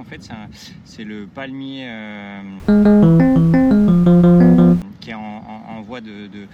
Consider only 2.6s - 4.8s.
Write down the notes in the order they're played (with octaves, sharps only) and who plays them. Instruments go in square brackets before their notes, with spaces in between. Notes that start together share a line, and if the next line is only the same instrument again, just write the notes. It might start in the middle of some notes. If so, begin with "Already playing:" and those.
[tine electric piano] G#3
G#3
E3
C4
E3
C4
G#3
F3
F3
F3
B3
F3